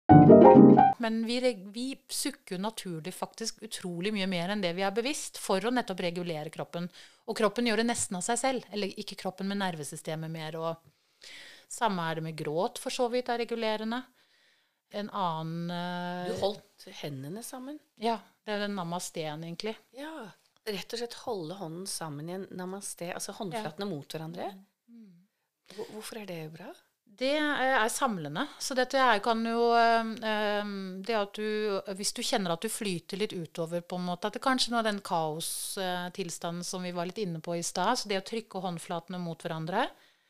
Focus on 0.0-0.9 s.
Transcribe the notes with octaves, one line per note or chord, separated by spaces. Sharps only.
A#1 D3 D#3 F#5
G3 A#3 A#4 D#5 E5
F4 F#4 G#4 C5 G5 A#5
C#3 G3 G#3 A#3 C4 D#4
F#5 G5